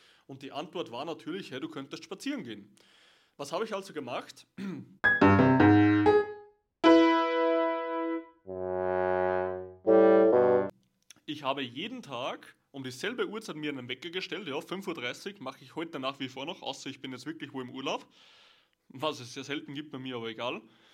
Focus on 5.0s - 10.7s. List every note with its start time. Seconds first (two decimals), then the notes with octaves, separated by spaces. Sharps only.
5.04 G#6
5.21 G2
5.39 C3
5.60 G#2
6.06 G#4
6.84 E4 B4
8.48 F#2
9.87 A2 G3
10.32 G2 B2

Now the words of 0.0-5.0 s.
Und die Antwort war natürlich, hey, du könntest spazieren gehen. Was habe ich also gemacht?